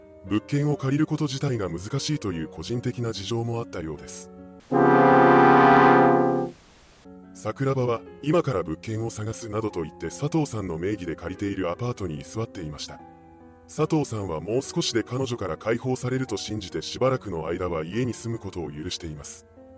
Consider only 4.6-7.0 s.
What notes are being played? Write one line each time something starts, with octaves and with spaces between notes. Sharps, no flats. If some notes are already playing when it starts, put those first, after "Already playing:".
C#3 F3 B3 C4 F4 G4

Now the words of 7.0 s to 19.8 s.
桜庭は今から物件を探すなどと言って佐藤さんの名義で借りているアパートに居座っていました。佐藤さんはもう少しで彼女から解放されると信じてしばらくの間は家に住むことを許しています。